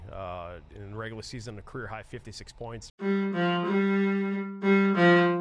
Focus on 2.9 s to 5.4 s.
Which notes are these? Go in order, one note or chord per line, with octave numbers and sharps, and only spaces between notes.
G3
F3
G3
G3
F3